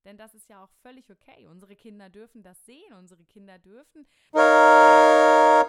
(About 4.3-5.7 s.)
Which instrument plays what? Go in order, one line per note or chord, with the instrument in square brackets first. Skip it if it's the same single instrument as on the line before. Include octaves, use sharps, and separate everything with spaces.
[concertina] D#4 A#4 C#5 F5